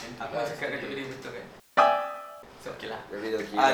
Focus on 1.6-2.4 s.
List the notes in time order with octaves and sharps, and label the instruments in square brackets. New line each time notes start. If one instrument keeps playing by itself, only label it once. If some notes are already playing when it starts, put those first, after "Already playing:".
[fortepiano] D5 E5 G5 G#5 D#6 E6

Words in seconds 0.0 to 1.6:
Aku lah. cakap kata dia betul kan?